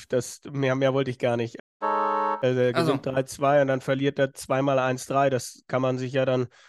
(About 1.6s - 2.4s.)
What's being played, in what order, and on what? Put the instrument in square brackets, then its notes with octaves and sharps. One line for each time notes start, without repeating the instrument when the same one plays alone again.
[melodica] G#3 D#4 A4 C#5